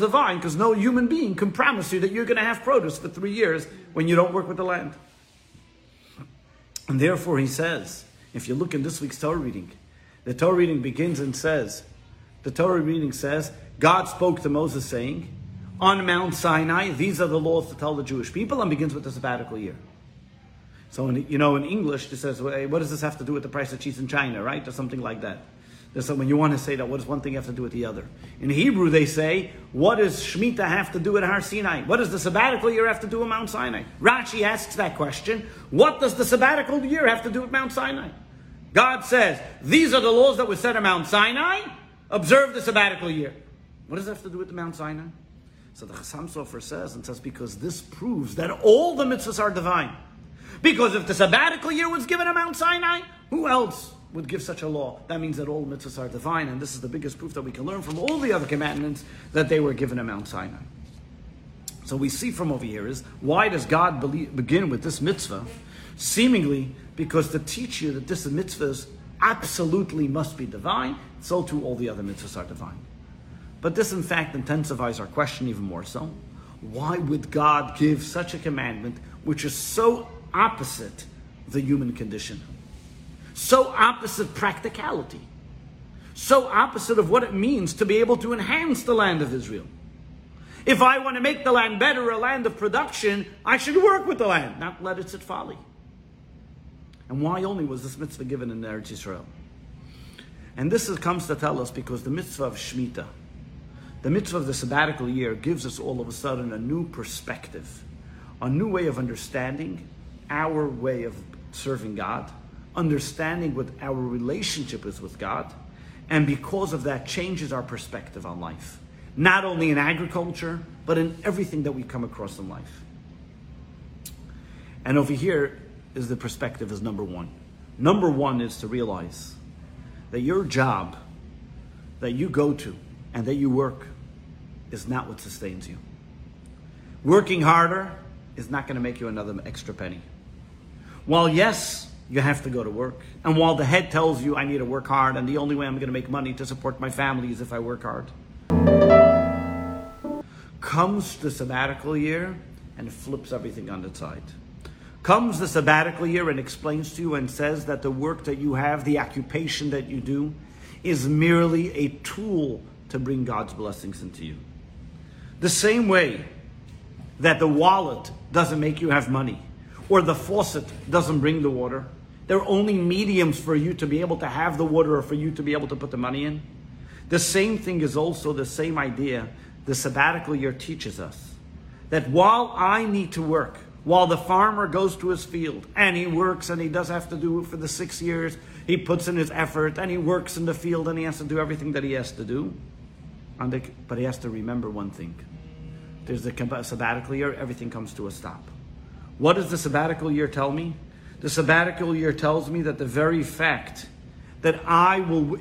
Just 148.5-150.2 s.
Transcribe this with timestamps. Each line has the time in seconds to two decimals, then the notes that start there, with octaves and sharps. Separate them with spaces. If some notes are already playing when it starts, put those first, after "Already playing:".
Already playing: F2 E3 A#3
148.67 D5
148.81 D5
148.90 E5
150.04 D4